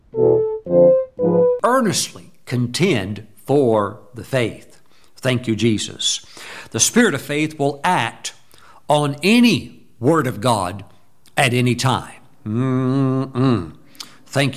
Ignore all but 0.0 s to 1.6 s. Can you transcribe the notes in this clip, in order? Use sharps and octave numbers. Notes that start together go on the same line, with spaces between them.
E2 B2 A4
F2 D3 F3 C5
G#2 F3 B4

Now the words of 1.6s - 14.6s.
earnestly contend for the faith. Thank you, Jesus. The spirit of faith will act on any word of God at any time. Mm-mm. Thank